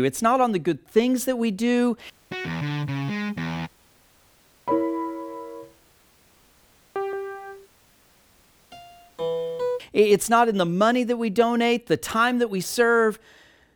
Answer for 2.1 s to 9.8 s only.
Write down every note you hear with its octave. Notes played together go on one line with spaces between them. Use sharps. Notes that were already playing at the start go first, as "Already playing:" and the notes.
F#4
E2
D3
C#3
G#3
E2
E4 A#4 C#5 B5
G4
G4
F5
E3
B4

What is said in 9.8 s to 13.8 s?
It's not in the money that we donate, the time that we serve.